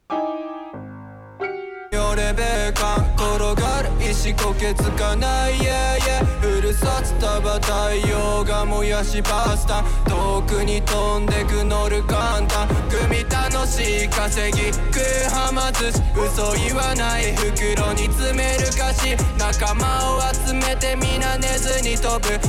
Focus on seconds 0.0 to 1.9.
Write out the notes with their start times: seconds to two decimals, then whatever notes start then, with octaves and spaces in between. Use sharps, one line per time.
0.10 D#4 E4 G5 G#5 D6
0.73 G#1
1.40 F#4 G4 F6 C#7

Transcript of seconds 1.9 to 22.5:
をレベカン転がる石こけつかない。Yeah yeah. フル札束太陽が燃やしパスタ遠くに飛んでく乗る簡単。組楽しい稼ぎ食うはま寿司嘘言わない。袋に詰める菓子仲間を集めて皆寝ずに飛ぶ。